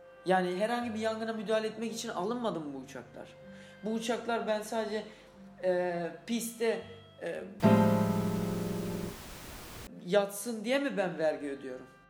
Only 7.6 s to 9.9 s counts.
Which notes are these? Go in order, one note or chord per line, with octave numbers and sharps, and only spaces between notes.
A2 F3 G3 G#3 C4 D4